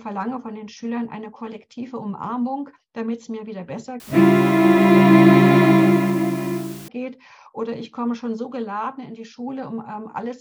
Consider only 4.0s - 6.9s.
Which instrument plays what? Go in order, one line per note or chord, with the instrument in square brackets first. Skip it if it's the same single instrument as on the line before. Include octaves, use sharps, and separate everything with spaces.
[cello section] C#3 G3 E4 F4